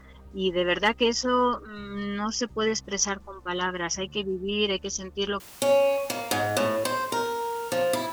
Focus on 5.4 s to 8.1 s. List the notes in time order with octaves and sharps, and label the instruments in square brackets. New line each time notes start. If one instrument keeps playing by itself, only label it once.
[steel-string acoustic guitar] C#4
A#3
G#2
A2
C5
A#4
F3
E4